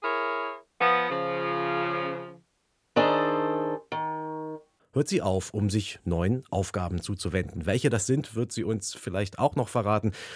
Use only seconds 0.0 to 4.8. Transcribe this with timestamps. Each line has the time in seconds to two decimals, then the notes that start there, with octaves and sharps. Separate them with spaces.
0.03 E4 G#4 A#4 C#5
0.81 F3 B3
1.10 C#3 F3
2.96 D#3 D4 G#4 A4 C5
3.92 D#3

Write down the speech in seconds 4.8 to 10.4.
hört sie auf, um sich neuen Aufgaben zuzuwenden. Welche das sind, wird sie uns vielleicht auch noch verraten.